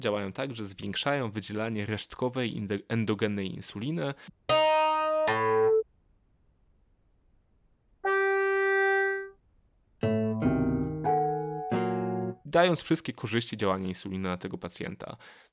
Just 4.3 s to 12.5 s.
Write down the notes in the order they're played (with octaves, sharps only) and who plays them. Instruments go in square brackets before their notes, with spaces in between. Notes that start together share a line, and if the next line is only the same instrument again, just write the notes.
[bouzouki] D#4
A2
[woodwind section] G4
[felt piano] A2 [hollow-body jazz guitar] A3
[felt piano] G1 C2 B2 [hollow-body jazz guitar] D#3
[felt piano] A4 F#5 G#5
[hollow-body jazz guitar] A#2 F#3 A#3